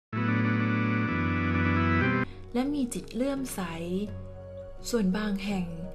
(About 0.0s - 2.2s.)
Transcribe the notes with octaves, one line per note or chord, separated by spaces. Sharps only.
A2 F#3 B3 E4
D4
D4
D4
F#2 E3 B3
D4
D4
E4
B2 G3 C4 G4